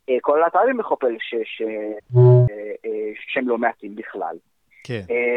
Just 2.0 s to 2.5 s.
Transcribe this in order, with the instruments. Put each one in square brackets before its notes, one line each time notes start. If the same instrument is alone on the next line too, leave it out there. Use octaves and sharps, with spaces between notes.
[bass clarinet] B2